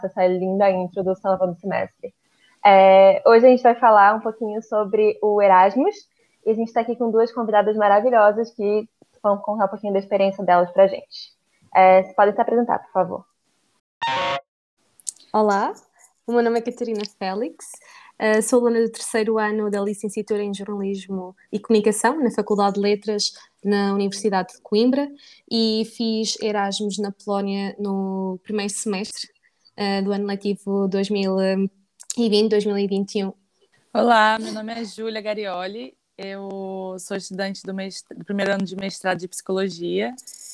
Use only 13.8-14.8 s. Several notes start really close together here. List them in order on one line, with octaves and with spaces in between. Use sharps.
A#5 G5 C5 C#5 F5